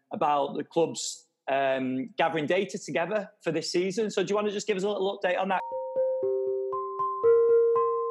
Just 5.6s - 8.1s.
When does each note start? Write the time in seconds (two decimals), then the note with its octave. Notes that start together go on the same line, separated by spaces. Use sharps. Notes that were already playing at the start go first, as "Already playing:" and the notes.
Already playing: C5 A#5
5.72 C5
5.96 C5
6.23 G4
6.47 G4
6.73 C6
6.99 C6
7.24 A#4
7.49 A#4
7.76 C6